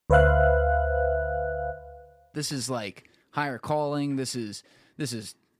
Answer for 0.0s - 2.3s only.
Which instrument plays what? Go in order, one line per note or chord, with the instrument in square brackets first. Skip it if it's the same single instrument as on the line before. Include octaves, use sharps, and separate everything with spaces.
[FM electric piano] D2 B4 C5 E5 F5 F#6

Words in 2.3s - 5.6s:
This is like higher calling. This is this is